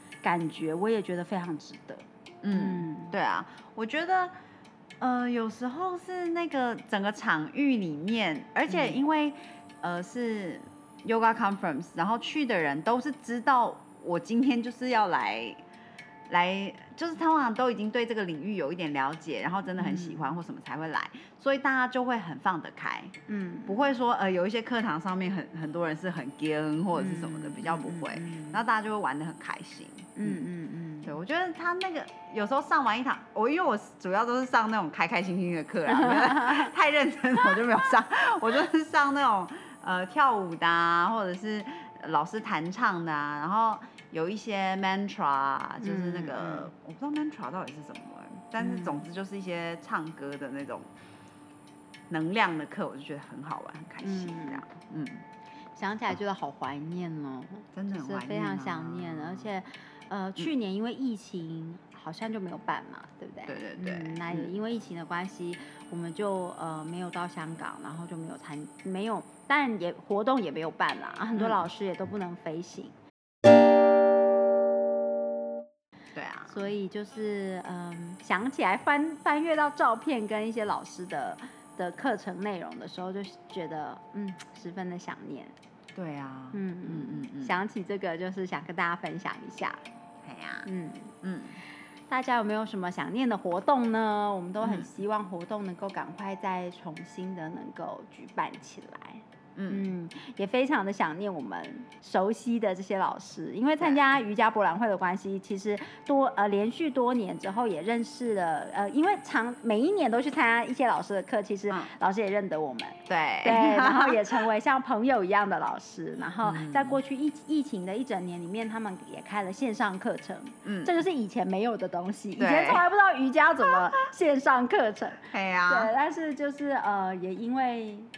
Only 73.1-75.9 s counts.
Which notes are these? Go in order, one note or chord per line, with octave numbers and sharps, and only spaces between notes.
A#3 D4 G4 D5